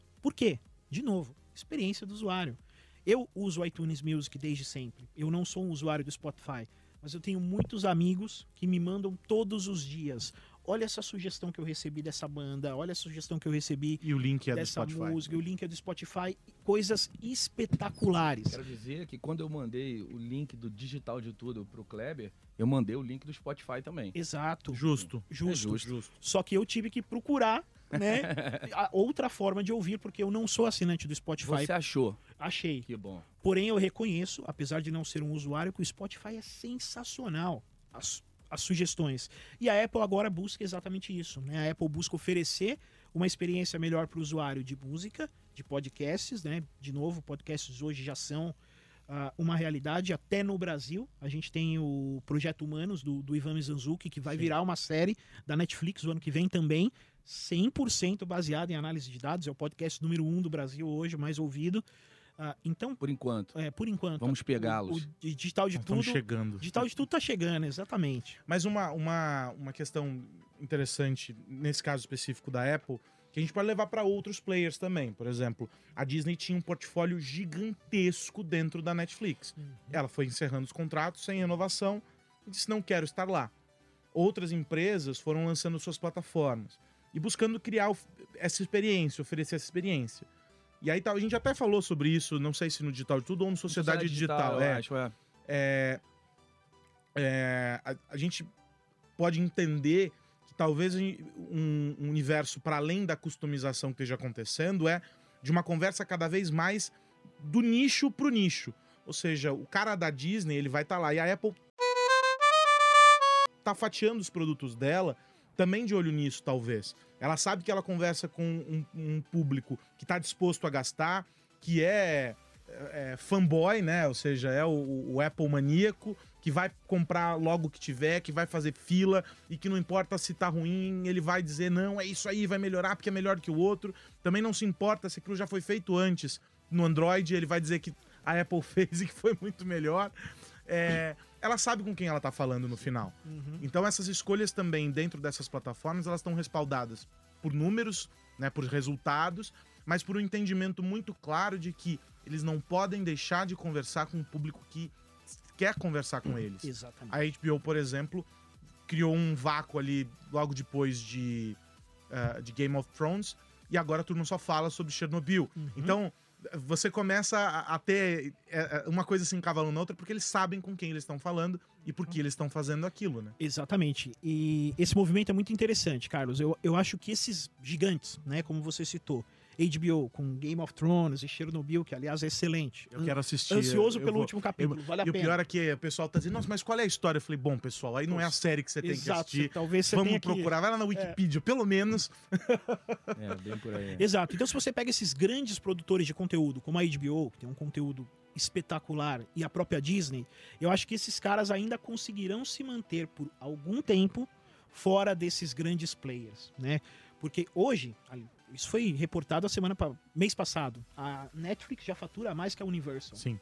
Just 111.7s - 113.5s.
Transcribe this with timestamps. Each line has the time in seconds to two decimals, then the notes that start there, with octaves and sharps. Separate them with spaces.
111.80 B4
111.95 B4
112.08 C5
112.22 C5
112.41 D5
112.51 D#5
112.65 D5
112.79 D5
112.94 D5
113.22 C#5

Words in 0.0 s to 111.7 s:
Por quê? De novo, experiência do usuário. Eu uso iTunes Music desde sempre. Eu não sou um usuário do Spotify, mas eu tenho muitos amigos que me mandam todos os dias olha essa sugestão que eu recebi dessa banda, olha a sugestão que eu recebi e o link é dessa do Spotify. música, o link é do Spotify, coisas espetaculares. Quero dizer que quando eu mandei o link do digital de tudo pro Kleber, eu mandei o link do Spotify também. Exato. Justo. Justo. É justo. justo. Só que eu tive que procurar né? outra forma de ouvir, porque eu não sou assinante do Spotify. Você achou? Achei. Que bom. Porém, eu reconheço, apesar de não ser um usuário, que o Spotify é sensacional. As as sugestões. E a Apple agora busca exatamente isso. Né? A Apple busca oferecer uma experiência melhor para o usuário de música, de podcasts. Né? De novo, podcasts hoje já são uh, uma realidade, até no Brasil. A gente tem o Projeto Humanos, do, do Ivan Mizanzuki, que vai Sim. virar uma série da Netflix o ano que vem também. 100% baseado em análise de dados, é o podcast número um do Brasil hoje, mais ouvido. Ah, então, por enquanto. É, por enquanto. Vamos pegá-los. O, o, digital de tudo. chegando. Digital de tudo está chegando, exatamente. Mas uma, uma, uma questão interessante nesse caso específico da Apple, que a gente pode levar para outros players também. Por exemplo, a Disney tinha um portfólio gigantesco dentro da Netflix. Uhum. Ela foi encerrando os contratos sem renovação e disse: "Não quero estar lá". Outras empresas foram lançando suas plataformas e buscando criar essa experiência, oferecer essa experiência. E aí a gente até falou sobre isso, não sei se no digital de tudo ou no Sociedade, Sociedade Digital. digital é, acho, é. é, é a, a, gente pode entender que que talvez um, um universo para além da customização que esteja acontecendo é de uma conversa cada vez mais do nicho pro nicho. Ou seja, o cara da Disney, ele vai estar tá lá e a Apple